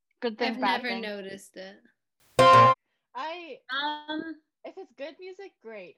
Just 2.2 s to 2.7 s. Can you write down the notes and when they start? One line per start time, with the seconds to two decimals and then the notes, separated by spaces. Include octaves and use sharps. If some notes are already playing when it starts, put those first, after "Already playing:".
2.39 C4 F4
2.53 A#2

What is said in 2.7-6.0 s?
I Um, if it's good music, great.